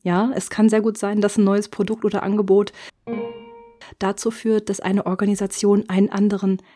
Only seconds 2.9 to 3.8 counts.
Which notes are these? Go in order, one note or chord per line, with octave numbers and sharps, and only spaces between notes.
A#3
G#3
A#4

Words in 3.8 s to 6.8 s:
dazu führt, dass eine Organisation einen anderen